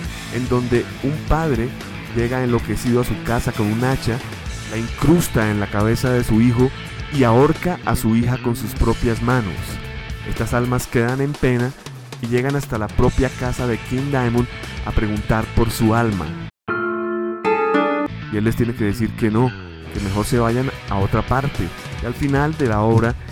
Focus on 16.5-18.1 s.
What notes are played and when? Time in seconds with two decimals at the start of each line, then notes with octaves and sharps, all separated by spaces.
16.68 A3 F4 F6
17.45 C#4 G#4 A4
17.74 D4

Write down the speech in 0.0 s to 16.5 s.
en donde un padre llega enloquecido a su casa con un hacha, la incrusta en la cabeza de su hijo y ahorca a su hija con sus propias manos. Estas almas quedan en pena y llegan hasta la propia casa de King Diamond a preguntar por su alma.